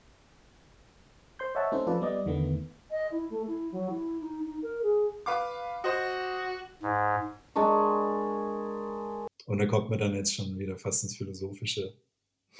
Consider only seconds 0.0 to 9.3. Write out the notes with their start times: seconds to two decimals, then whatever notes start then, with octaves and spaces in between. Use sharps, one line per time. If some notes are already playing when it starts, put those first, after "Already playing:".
1.39 C5 C6 G6
1.55 C#5 D#5 E5 F#5 A5
1.72 A3 C4 C#4 D#4 A4 C5
1.87 F3 F4 A4 B4 D5
2.01 G3 B3 D5 D#5
2.26 E2 D3 D#3 A3 B3
2.90 D#5
3.11 E4
3.29 A3
3.47 E4
3.71 F#3
3.89 E4
4.20 D#4
4.45 D#4
4.62 A#4
4.82 G#4
5.26 B4 F5 D6
5.84 F#4 C5 D#5
6.83 G#2
7.56 G#3 D4 A#4 C#6